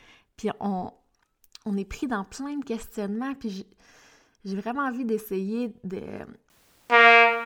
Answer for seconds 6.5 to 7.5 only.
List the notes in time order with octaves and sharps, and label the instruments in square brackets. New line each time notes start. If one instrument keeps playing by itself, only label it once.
[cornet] A#3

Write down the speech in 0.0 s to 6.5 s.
puis on, on est pris dans plein de questionnements, puis j'ai vraiment envie d'essayer de,